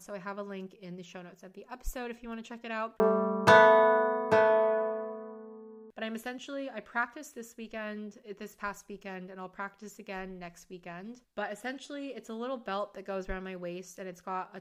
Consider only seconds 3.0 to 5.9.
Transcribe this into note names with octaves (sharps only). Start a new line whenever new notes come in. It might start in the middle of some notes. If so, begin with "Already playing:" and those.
Already playing: G3 A3
A3 B3
A3 B3